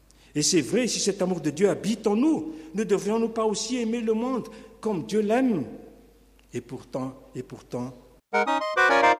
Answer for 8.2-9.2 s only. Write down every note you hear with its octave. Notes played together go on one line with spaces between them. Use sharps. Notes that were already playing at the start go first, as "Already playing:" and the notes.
G#3 A#4 F#5
C#4 D#4 D#6
D#5 C6
F#4 B4 C5 D6
C#4 F4 A#4 C#5 D5 G#5
D#4 F4 A#4 C5 D5 F5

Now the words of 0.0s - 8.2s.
Et c'est vrai, si cet amour de Dieu habite en nous, ne devrions-nous pas aussi aimer le monde comme Dieu l'aime? Et pourtant, et pourtant,